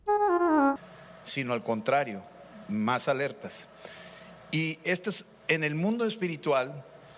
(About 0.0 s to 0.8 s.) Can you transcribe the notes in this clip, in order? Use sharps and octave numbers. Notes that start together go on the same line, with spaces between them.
G#4
G#4
F4
F4
D#4
C#4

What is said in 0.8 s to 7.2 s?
sino al contrario, más alertas. Y esto es en el mundo espiritual,